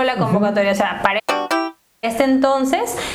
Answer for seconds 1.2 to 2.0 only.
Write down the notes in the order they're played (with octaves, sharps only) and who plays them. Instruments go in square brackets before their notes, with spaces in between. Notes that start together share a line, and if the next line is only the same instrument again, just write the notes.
[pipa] B2 G3 D4 F#4
E4 G4